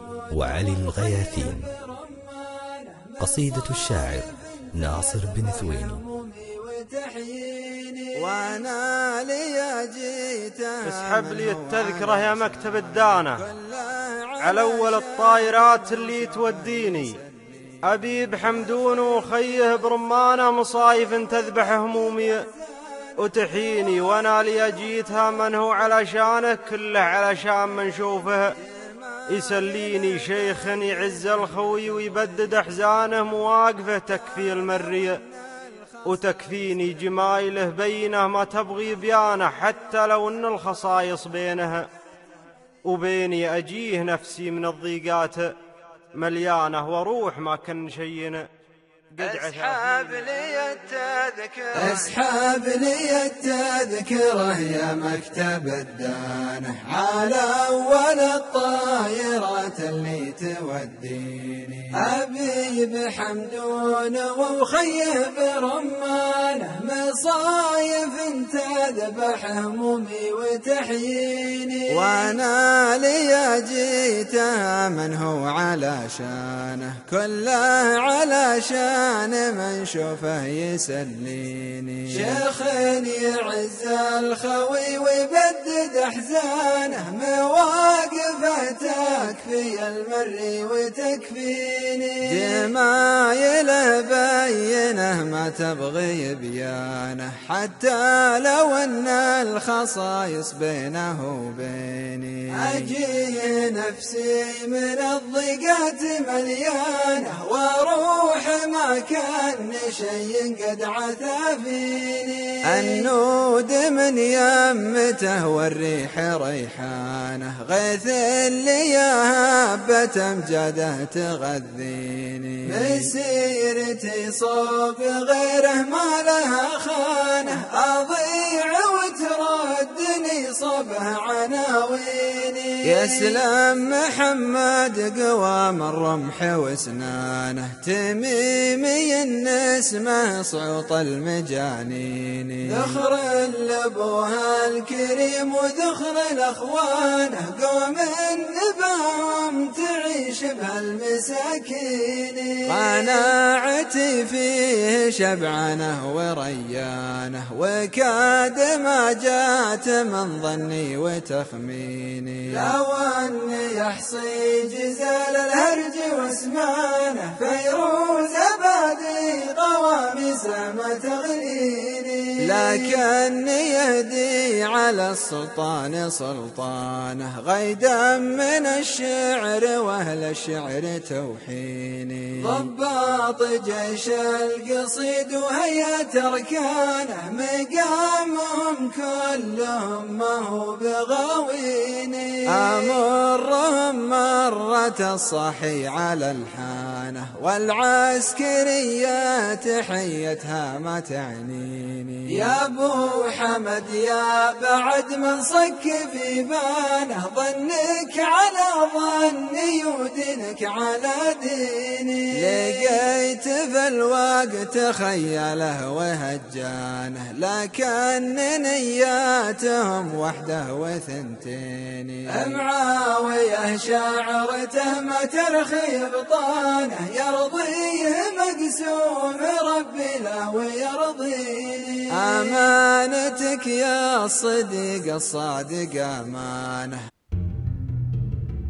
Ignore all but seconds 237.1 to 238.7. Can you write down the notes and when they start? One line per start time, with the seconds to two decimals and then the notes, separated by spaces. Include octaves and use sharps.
237.32 F2
237.50 B2
237.67 C3
237.88 B2
238.13 G#1
238.32 E2
238.49 C#2